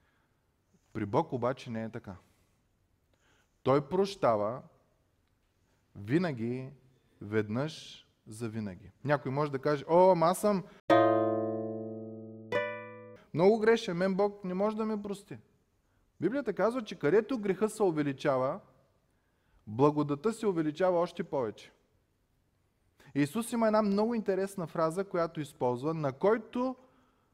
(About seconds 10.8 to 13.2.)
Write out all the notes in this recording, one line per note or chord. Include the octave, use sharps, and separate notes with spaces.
A2 D#4 F4
B4 D5